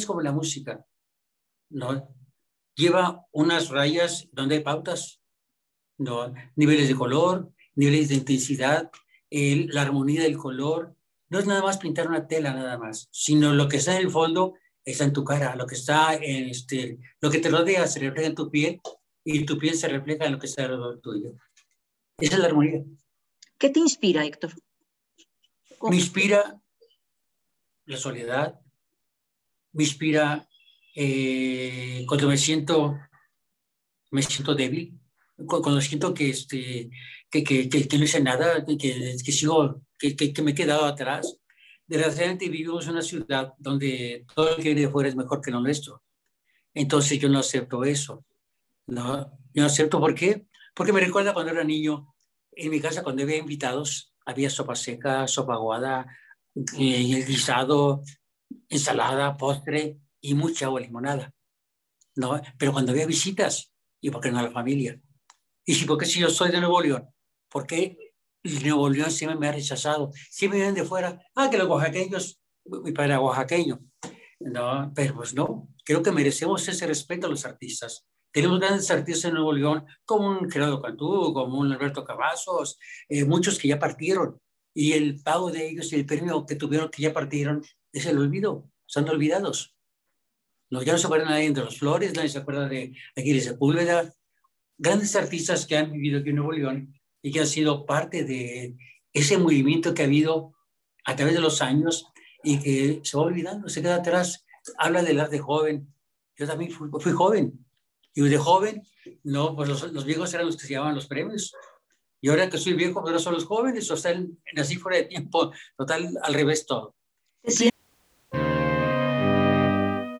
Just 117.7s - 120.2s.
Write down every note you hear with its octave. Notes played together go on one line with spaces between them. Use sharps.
D#2 C#3 C5
B3 D#5
G2 G4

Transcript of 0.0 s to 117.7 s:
como la música, ¿no? Lleva unas rayas donde hay pautas, ¿no? Niveles de color, niveles de intensidad, la armonía del color, no es nada más pintar una tela nada más, sino lo que está en el fondo está en tu cara, lo que está en este, lo que te rodea se refleja en tu piel y tu piel se refleja en lo que está alrededor tuyo. Esa es la armonía. ¿Qué te inspira, Héctor? Me inspira la soledad, me inspira eh, cuando me siento, me siento débil, cuando siento que, este, que, que, que, no hice nada, que, que sigo que, que, me he quedado atrás. Desgraciadamente vivimos en una ciudad donde todo lo que viene de fuera es mejor que lo nuestro. Entonces yo no acepto eso. No, yo no acepto. ¿Por qué? Porque me recuerda cuando era niño, en mi casa cuando había invitados, había sopa seca, sopa aguada, eh, guisado, ensalada, postre y mucha agua limonada. ¿no? Pero cuando había visitas, ¿y por qué no la familia? Y si, porque si yo soy de Nuevo León, ¿por qué Nuevo León siempre me ha rechazado. Siempre vienen de fuera, ah, que los oaxaqueños, mi padre oaxaqueño. No, pero pues no, creo que merecemos ese respeto a los artistas. Tenemos grandes artistas en Nuevo León, como un Gerardo Cantú, como un Alberto Cavazos, eh, muchos que ya partieron. Y el pago de ellos y el premio que tuvieron que ya partieron es el olvido, son olvidados. No, ya no se acuerda nadie de los Flores, nadie se acuerda de Aguirre Sepúlveda. Grandes artistas que han vivido aquí en Nuevo León y que ha sido parte de ese movimiento que ha habido a través de los años y que se va olvidando, se queda atrás. Habla de edad de joven. Yo también fui, fui joven. Y de joven, no, pues los, los, viejos eran los que se llamaban los premios. Y ahora que soy viejo, pues ahora son los jóvenes, o sea, nací fuera de tiempo, total, al revés todo. Sí,